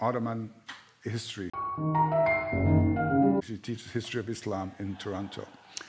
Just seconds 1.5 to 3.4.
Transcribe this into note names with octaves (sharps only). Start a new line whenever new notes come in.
C#6
D#3
A#5
E5
C7
F#1
D#3
D#3
F5
C#3
G3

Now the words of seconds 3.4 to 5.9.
She teaches history of Islam in Toronto.